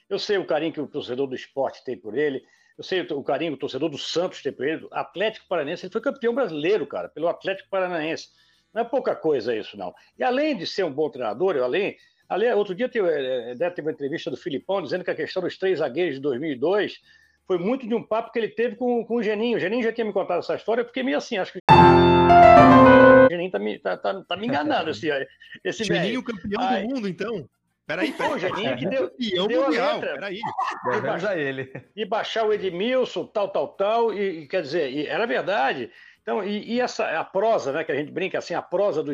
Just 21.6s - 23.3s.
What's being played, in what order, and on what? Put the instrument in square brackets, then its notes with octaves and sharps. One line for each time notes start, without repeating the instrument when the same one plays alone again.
[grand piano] F2 C3 F3 A5
F5
E5
B2 A3 C4 D5
C5
B4
C5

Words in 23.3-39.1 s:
Geninho tá me, tá, tá, tá me enganando, esse, esse Geninho campeão Ai. do mundo, então? Peraí, peraí. O Geninho que deu, campeão deu mundial, a letra. Peraí. E baixar, ele. e baixar o Edmilson, tal, tal, tal, e, e quer dizer, e era verdade. Então, e, e, essa a prosa, né, que a gente brinca assim, a prosa do